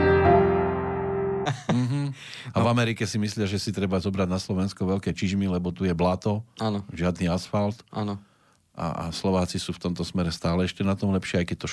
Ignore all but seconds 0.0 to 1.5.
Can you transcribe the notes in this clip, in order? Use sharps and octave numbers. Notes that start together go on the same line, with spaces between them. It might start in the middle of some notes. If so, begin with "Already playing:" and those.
Already playing: F1 F2 D3 G4
C2 C3 F3 F4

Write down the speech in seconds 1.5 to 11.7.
mm-hmm. A v Amerike si myslia, že si treba zobrať na Slovensko veľké čižmy, lebo tu je blato, Áno. žiadny asfalt. Áno. A, a Slováci sú v tomto smere stále ešte na tom lepšie, aj keď to